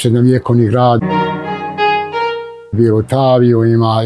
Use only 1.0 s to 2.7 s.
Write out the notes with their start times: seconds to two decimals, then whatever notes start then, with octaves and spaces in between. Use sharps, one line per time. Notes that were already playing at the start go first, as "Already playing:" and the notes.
Already playing: F#2 D#3 F#3
1.10 A#4
1.44 G#4
1.78 G#4
2.12 A#4